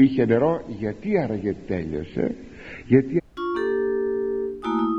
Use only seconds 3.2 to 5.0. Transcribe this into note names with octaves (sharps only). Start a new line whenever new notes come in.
D4 F4 C#6
A#3 D4 G4 A4
A3 A#3 E4 F#4 G#5 D#6
E4 D#6